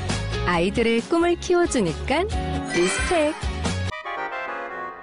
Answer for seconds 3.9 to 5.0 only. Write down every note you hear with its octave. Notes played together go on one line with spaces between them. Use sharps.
D#5 B5 D6
F4 G4 G#4 D5 C#6
F3 D4 G4 A#4 G5
C5 E5 F5 A5 C6
A#3 C#4 F4 G#4 B4
F2 F#4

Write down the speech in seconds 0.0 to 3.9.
아이들의 꿈을 키워주니까 respect.